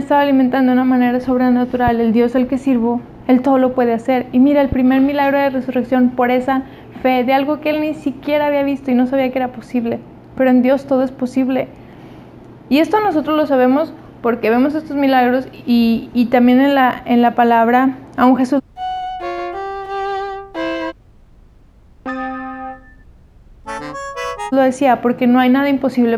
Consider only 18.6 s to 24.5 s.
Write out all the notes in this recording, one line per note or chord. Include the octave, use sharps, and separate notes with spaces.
F#5
F4 C#5
G4
G4
E4 C5
C4 G5 D#6 A6
A3 C#4 A4
D3 C4
C#5
B4 C#5 E5
G#4 A#5